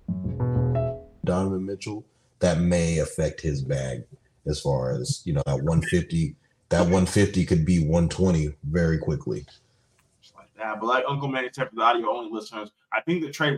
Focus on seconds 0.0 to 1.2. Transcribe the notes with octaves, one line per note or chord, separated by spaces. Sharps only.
F#2
E1
B2
E1
E5